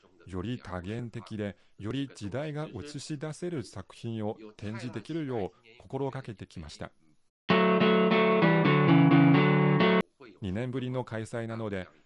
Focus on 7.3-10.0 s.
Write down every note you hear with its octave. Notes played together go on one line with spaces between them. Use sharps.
F#3 A3
F#3 A3
F#3 A3
E3 G3
D3 F#3
C#3 E3
C#3 E3
D3 F#3
F#3 A3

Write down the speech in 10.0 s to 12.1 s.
2年ぶりの開催なので、